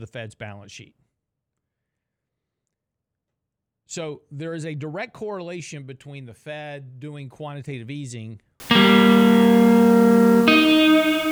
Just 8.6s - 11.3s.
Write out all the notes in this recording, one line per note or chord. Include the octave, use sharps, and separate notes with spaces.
G3 A#3
D#4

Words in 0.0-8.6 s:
the Fed's balance sheet. So there is a direct correlation between the Fed doing quantitative easing,